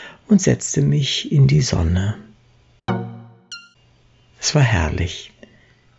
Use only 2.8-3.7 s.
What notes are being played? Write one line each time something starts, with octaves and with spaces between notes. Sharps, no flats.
A#2 F#3 A#3 F#5
F6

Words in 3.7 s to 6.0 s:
Es war herrlich.